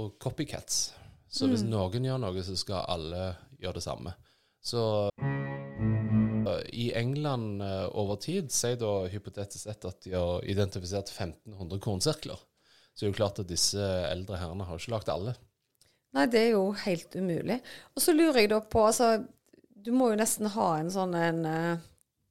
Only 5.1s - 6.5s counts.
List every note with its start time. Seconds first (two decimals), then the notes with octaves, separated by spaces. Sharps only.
5.20 C#2 C#3
5.78 A1 A2
6.07 A1 A2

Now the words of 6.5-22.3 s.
i England eh, over tid, si da hypotetisk sett at de har identifisert 1500 kornsirkler, så er det jo klart at disse eldre herrene har ikke lagd alle. Nei, det er jo helt umulig. Og så lurer jeg da på, altså Du må jo nesten ha en sånn en eh,